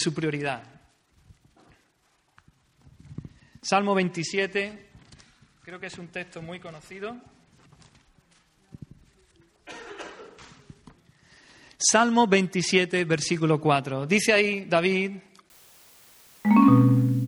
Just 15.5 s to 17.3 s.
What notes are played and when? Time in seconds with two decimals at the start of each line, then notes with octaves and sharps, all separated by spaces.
16.45 G#3
16.51 A#3
16.57 C#4
16.62 C4
16.68 B2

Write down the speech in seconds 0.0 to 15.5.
su prioridad. Salmo 27, creo que es un texto muy conocido. Salmo 27, versículo 4. Dice ahí David,